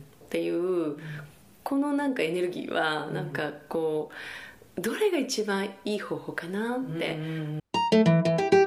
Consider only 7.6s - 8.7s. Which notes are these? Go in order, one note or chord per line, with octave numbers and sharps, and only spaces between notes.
A#5
A3
E3
E3
G4
G4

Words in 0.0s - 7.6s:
ていう、このなんかエネルギーはなんかこうどれが一番いい方法かなって、うん。